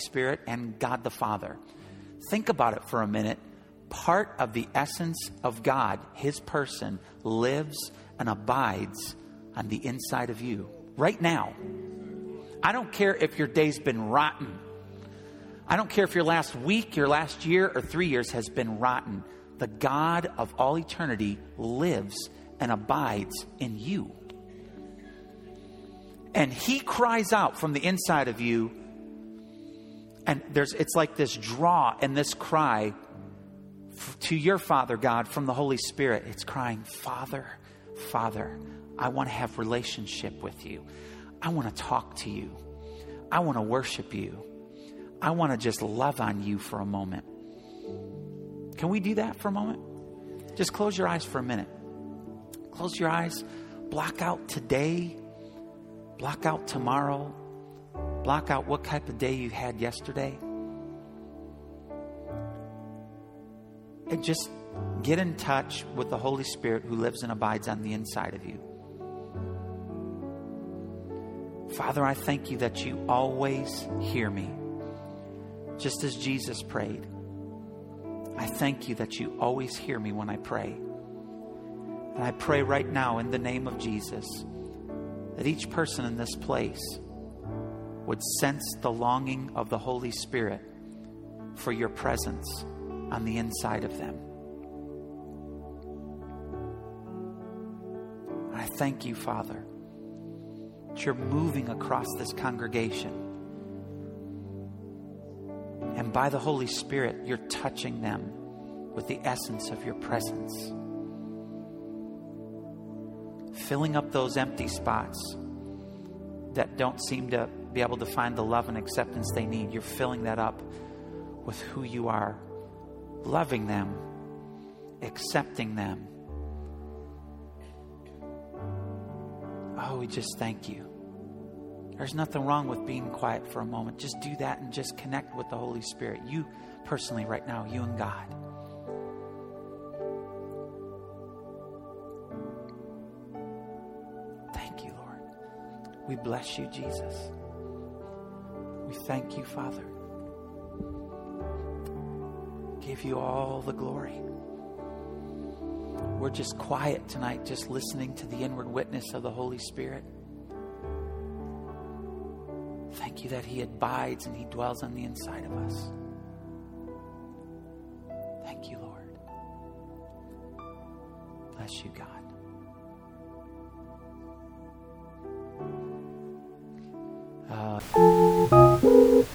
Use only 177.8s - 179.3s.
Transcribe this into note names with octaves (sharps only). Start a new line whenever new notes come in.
F3 F4 A4 G#5 A5
C2 C3 F4 D#5 G#5 D#6
C4 G#4 A#4 B4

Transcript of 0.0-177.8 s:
Spirit, and God the Father. Think about it for a minute part of the essence of God, His person, lives and abides on the inside of you right now. I don't care if your day's been rotten. I don't care if your last week, your last year, or three years has been rotten. The God of all eternity lives and abides in you. And He cries out from the inside of you. And there's, it's like this draw and this cry to your Father God from the Holy Spirit. It's crying, Father, Father, I want to have relationship with you. I want to talk to you. I want to worship you. I want to just love on you for a moment. Can we do that for a moment? Just close your eyes for a minute. Close your eyes. Block out today. Block out tomorrow. Block out what type of day you had yesterday. and just get in touch with the Holy Spirit who lives and abides on the inside of you. Father, I thank you that you always hear me, just as Jesus prayed. I thank you that you always hear me when I pray. And I pray right now in the name of Jesus that each person in this place would sense the longing of the Holy Spirit for your presence on the inside of them. I thank you, Father, that you're moving across this congregation. And by the Holy Spirit, you're touching them with the essence of your presence. Filling up those empty spots that don't seem to be able to find the love and acceptance they need. You're filling that up with who you are, loving them, accepting them. Oh, we just thank you. There's nothing wrong with being quiet for a moment. Just do that and just connect with the Holy Spirit. You personally, right now, you and God. Thank you, Lord. We bless you, Jesus. We thank you, Father. Give you all the glory. We're just quiet tonight, just listening to the inward witness of the Holy Spirit. You that He abides and He dwells on the inside of us. Thank you, Lord. Bless you, God. Oh,